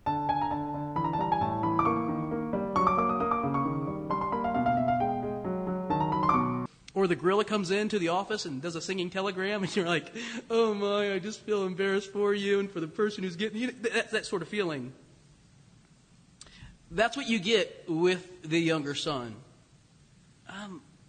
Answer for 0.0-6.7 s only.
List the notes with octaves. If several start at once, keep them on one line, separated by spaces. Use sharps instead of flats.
D3 A5
D3 G#5
A#5
D3 A5
D3
E3 B5
A#5
A5
G3 A#5
G#5
A2 A5
E3 B5
D6
A#3 C#6
D#3
A#3
G3
F#3 C#6
D6
A#3 D6
D#6
A#3 D#6
D6
C#3
C#6
D#3
G3
G3 C6
C6
A#3 B5
F5
B2 F5
F5
B2 E5
F5
G#3 G5
G#3
F#3
F#3
D#3 A5
A#5
F#3 B5
C6
D6
B2 C#6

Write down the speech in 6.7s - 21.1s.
or the gorilla comes into the office and does a singing telegram, and you're like, oh my, I just feel embarrassed for you and for the person who's getting you. That, that sort of feeling. That's what you get with the younger son. Um,